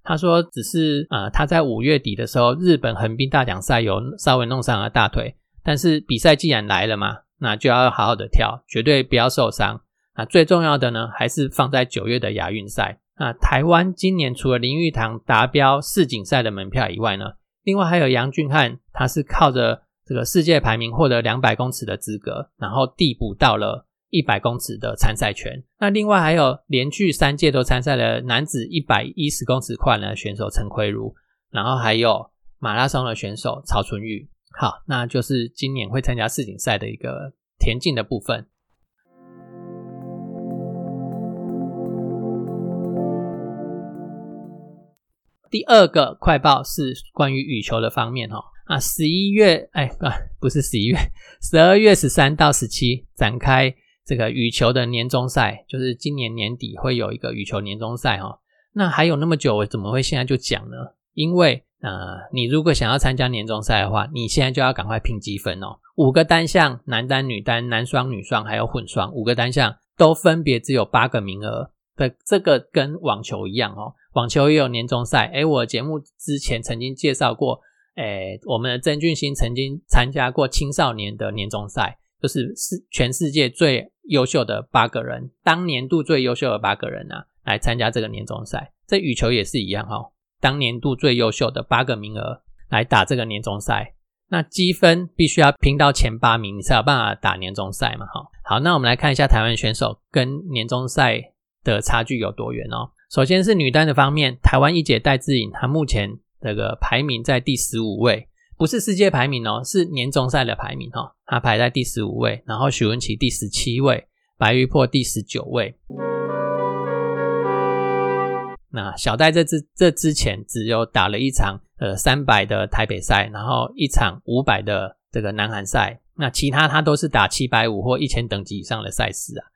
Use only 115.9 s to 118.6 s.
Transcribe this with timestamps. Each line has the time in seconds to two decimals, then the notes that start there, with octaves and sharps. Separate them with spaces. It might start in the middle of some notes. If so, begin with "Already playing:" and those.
Already playing: C#3 G3 B3
115.98 A#4 C#5
116.28 B4 D5
116.56 G4 B4
116.85 A#4 C#5
117.14 A#4 C#5
117.43 G4 B4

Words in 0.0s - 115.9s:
他说，只是啊，他在五月底的时候，日本横滨大奖赛有稍微弄伤了大腿。但是比赛既然来了嘛，那就要好好的跳，绝对不要受伤。那最重要的呢，还是放在九月的亚运赛。那台湾今年除了林玉堂达标世锦赛的门票以外呢，另外还有杨俊汉，他是靠着这个世界排名获得两百公尺的资格，然后递补到了一百公尺的参赛权。那另外还有连续三届都参赛的男子一百一十公尺跨栏选手陈奎如，然后还有马拉松的选手曹春玉。好，那就是今年会参加世锦赛的一个田径的部分。第二个快报是关于羽球的方面哦。啊，十一月，哎，不，不是十一月，十二月十三到十七展开这个羽球的年终赛，就是今年年底会有一个羽球年终赛哈。那还有那么久，我怎么会现在就讲呢？因为呃，你如果想要参加年终赛的话，你现在就要赶快拼积分哦。五个单项，男单、女单、男双、女双，还有混双，五个单项都分别只有八个名额的，这个跟网球一样哦。网球也有年终赛，诶，我节目之前曾经介绍过，诶，我们的曾俊欣曾经参加过青少年的年终赛，就是世全世界最优秀的八个人，当年度最优秀的八个人啊，来参加这个年终赛。这羽球也是一样哈，当年度最优秀的八个名额来打这个年终赛，那积分必须要拼到前八名，你才有办法打年终赛嘛，哈。好，那我们来看一下台湾选手跟年终赛的差距有多远哦。首先是女单的方面，台湾一姐戴资颖，她目前这个排名在第十五位，不是世界排名哦，是年终赛的排名哦，她排在第十五位。然后许文琪第十七位，白玉珀第十九位。